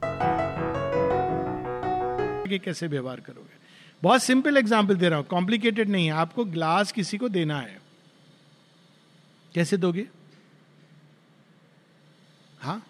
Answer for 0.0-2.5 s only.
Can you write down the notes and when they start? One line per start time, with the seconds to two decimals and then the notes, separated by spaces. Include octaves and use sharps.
0.02 F#1 E5
0.20 E2 B2 F#5
0.39 F#1 E5
0.56 E2 B2
0.74 F#1 C#5
0.92 F#2 C#3 E3 B4
1.10 F#1 F#4
1.28 F#2 C#3 E3
1.46 B1
1.65 B2
1.82 B1 F#4
2.00 B2
2.18 B1 G#4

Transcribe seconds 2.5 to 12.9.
के कैसे व्यवहार करोगे? बहुत सिंपल एग्ज़ाम्पल दे रहा हूँ कॉम्प्लिकेटेड नहीं है, आपको ग्लास किसी को देना है। कैसे दोगे? हाँ